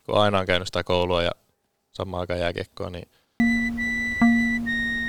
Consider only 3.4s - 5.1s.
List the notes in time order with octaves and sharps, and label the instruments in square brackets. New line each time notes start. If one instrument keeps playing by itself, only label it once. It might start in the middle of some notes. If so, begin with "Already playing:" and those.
Already playing: [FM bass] A#3 [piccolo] B6
[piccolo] B6
[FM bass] A#3
[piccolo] A#6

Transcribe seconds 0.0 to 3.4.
Kun aina on käynyt sitä koulua ja samaan aikaan jääkiekkoa, niin